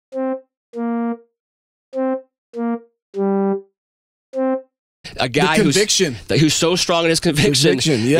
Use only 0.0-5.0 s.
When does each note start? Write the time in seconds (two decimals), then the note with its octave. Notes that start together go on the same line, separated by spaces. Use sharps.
0.14 C4
0.75 A#3
1.95 C4
2.56 A#3
3.16 G3
4.36 C4